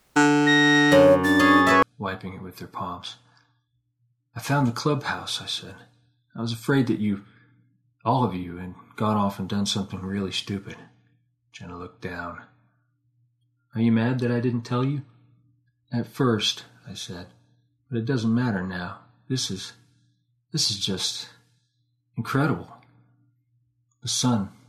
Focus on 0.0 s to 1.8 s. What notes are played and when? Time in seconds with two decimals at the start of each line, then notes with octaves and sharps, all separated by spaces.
0.16 D3
0.46 A#6
0.92 F#2 C#5
1.24 D4 A6
1.39 C#4 G#4
1.67 B4 C#5 E5